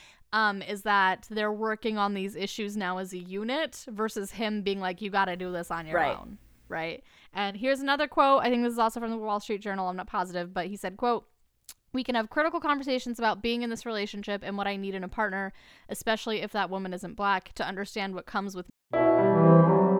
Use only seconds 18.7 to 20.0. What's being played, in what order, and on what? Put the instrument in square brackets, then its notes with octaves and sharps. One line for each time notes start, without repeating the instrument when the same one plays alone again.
[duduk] B2 [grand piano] E4
[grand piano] G3
[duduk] E3
[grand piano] C4
[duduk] E3
[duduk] F#3 [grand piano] G3